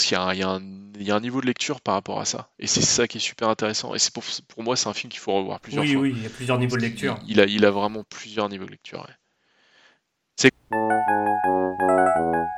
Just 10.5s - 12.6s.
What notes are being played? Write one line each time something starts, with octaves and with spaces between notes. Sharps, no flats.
A2 A5
F#5
G#2 G#5
G#5
F#2 G#5
F#2 G#5
E5
F#5
E5
E2 F#5
G#5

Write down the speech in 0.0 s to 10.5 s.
qu'il y, y, a un niveau de lecture par rapport à ça. Et c'est ça qui est super intéressant. Et c'est pour, pour moi, c'est un film qu'il faut revoir plusieurs fois. Oui, oui, il y a plusieurs niveaux de lecture. Il, a, il a vraiment plusieurs niveaux de lecture. Tu sais,